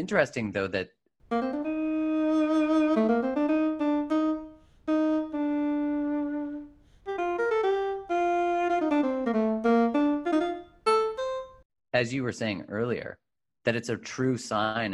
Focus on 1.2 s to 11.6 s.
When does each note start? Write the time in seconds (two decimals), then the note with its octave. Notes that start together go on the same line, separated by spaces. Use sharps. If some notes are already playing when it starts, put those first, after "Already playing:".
1.31 A#3
1.42 C4
1.53 D4
1.65 D#4
2.96 A3
3.09 A#3
3.23 C4
3.36 D4
3.49 D#4
3.80 D4
4.11 D#4
4.88 D#4
5.34 D4
7.07 G4
7.18 F4
7.38 A#4
7.51 A4
7.63 G4
8.10 F4
8.70 F4
8.81 D#4
8.91 D4
9.03 C4
9.26 A#3
9.34 A3
9.65 A#3
9.94 D4
10.26 F4
10.32 D#4
10.41 F4
10.87 A4
11.18 C5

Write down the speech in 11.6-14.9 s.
as you were saying earlier, that it's a true sign